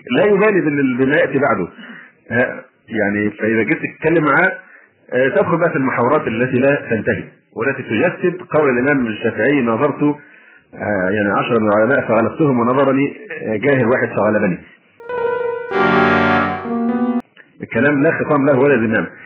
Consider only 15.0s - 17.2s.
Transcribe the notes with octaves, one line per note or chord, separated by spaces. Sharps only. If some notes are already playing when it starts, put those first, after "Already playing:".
Already playing: A#4
B4
A#4
B4
A#4
F#2 D3 F#3 A#3 G4
F#4
G4
A#3
B3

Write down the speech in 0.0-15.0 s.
لا يبالي بما يأتي بعده يعني فإذا جيت تتكلم معاه تدخل بقى في المحاورات التي لا تنتهي والتي تجسد قول الإمام الشافعي نظرت يعني عشرة من العلماء فغلبتهم ونظرني جاهل واحد فغلبني